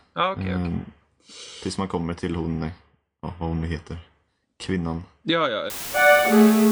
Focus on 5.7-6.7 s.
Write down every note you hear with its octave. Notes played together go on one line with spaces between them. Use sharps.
D5 F#5
A3 G#4